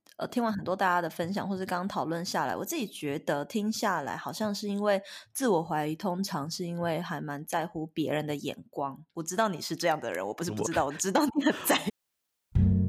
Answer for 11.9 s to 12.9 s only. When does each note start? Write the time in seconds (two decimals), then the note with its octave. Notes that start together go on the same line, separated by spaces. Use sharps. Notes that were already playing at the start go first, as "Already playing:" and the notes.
12.55 F#2 C3 A3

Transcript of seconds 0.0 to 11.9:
呃听完很多大家的分享，或是刚刚讨论下来，我自己觉得听下来，好像是因为自我怀疑，通常是因为还蛮在乎别人的眼光。我知道你是这样的人，我不是不知道，我知道你很在意。